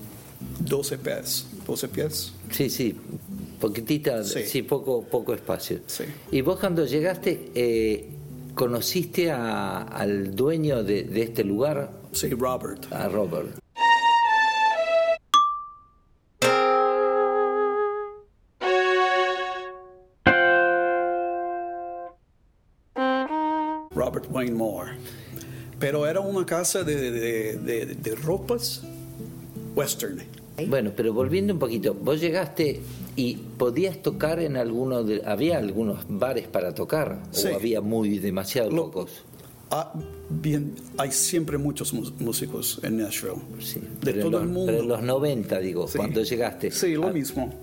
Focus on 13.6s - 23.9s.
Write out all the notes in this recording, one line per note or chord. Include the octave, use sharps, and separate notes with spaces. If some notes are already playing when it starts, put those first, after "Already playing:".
A#5
A5
E5
D6
C4 G#4 A#4
F#4 C#5
F4 C5 F#5 G5
C4
D#4